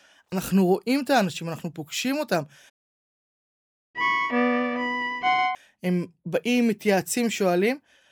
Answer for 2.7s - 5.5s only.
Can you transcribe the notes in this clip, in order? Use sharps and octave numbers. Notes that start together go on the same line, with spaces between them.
B5 C#6
B3 D5
B5
F#5 C6